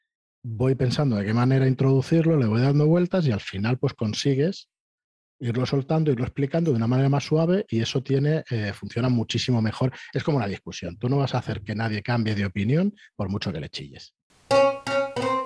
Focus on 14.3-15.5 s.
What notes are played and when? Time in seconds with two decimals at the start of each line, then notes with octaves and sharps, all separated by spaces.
14.51 C#4
14.87 C#4
15.16 B3
15.22 C4